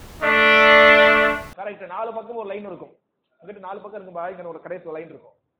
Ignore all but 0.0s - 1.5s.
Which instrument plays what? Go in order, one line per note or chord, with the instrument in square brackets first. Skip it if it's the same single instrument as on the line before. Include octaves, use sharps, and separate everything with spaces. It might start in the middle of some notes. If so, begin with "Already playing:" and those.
[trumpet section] A3 D4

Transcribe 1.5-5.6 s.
கரெக்ட் நாலு பக்கம் ஒரு லைன் இருக்கும். உங்ககிட்ட நாலு பக்கம் இருக்கும் பாருங்க ஒரு கடைசி லைன் இருக்கும்.